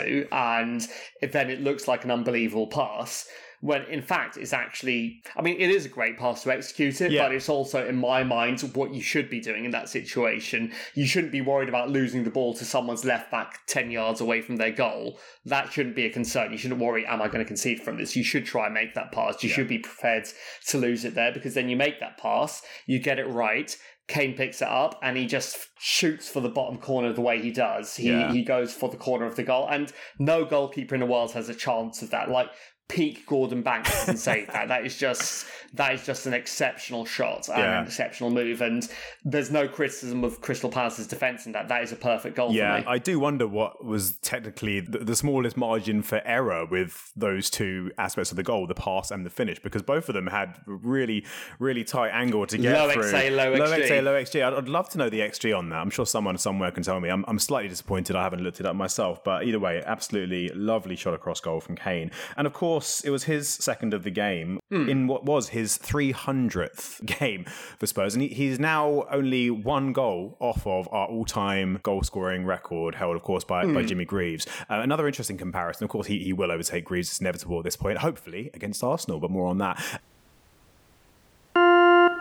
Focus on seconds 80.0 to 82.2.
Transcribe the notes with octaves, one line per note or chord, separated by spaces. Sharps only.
F4